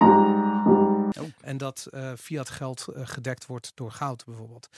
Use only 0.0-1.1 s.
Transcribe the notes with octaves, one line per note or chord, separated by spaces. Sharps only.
G#2 G3 A#5
G#2 G3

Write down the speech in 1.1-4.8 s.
Oh. En dat eh fiat geld eh, gedekt wordt door goud bijvoorbeeld.